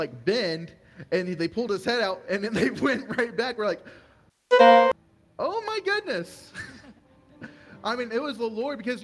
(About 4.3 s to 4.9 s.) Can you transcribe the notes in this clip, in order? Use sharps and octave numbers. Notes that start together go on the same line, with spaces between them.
B4
A#3 C5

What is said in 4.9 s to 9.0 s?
oh my goodness. I mean, it was the Lord because,